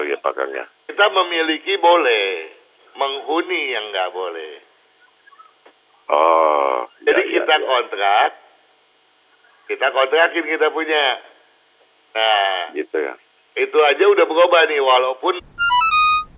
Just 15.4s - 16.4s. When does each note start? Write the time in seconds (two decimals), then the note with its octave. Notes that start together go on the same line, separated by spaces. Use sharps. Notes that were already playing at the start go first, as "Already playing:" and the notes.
15.60 F6
15.70 B5
15.81 E6
15.91 D#6